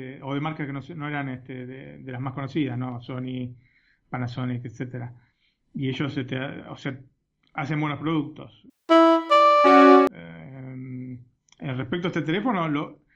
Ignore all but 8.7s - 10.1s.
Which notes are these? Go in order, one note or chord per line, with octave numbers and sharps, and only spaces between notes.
E4
D5
C#4 F#4